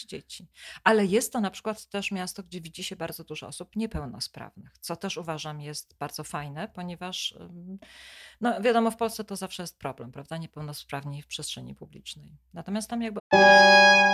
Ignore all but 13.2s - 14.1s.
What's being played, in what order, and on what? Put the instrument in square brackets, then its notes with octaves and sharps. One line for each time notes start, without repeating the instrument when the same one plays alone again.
[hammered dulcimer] G3 [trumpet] G#5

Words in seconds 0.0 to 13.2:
dzieci. Ale jest to na przykład też miasto, gdzie widzi się bardzo dużo osób niepełnosprawnych, co też uważam jest bardzo fajne, ponieważ no wiadomo, w Polsce to zawsze jest problem, prawda? Niepełnosprawni w przestrzeni publicznej. Natomiast tam jakby